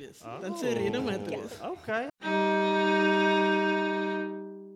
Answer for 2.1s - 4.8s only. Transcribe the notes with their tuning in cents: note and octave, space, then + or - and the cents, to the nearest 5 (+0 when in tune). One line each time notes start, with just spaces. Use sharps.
G3 +0 D#4 +15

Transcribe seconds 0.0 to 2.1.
wees. Oh. Dan sy rede om dit te wees. Okay, Ek